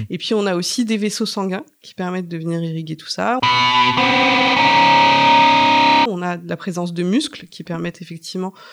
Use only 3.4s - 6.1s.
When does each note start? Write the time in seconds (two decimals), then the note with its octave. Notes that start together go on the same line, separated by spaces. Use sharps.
3.43 B2
3.98 B3 C4
4.57 C#4 D#4